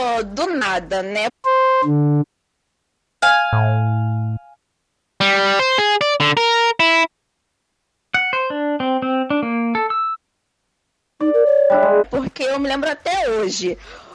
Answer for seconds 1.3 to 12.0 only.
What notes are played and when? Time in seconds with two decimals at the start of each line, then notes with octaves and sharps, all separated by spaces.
1.45 C5
1.84 D3
3.22 F5 G#5
3.53 A2
5.21 G3
5.59 C5
5.78 G#4
6.01 D5
6.20 D3
6.37 A#4
6.80 E4
8.14 F#5
8.33 C5
8.50 D4
8.80 C4
9.02 C4
9.30 D4
9.43 A#3
9.75 A4
9.90 E6
11.20 D#4 D5
11.34 A#4
11.46 C#5
11.70 G3 D4 E4
11.82 G#3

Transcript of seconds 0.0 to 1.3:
do nada, né?